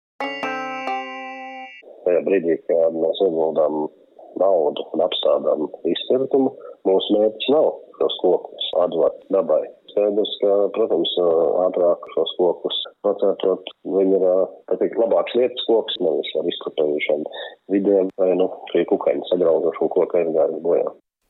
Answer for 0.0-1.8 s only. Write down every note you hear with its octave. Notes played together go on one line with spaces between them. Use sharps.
D3 C#4 B6 C#7 F7
D3 C4 D7 E7
G4